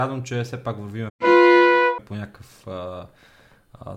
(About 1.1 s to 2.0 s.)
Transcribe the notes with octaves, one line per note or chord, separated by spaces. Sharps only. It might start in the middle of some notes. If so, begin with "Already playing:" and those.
F4 B4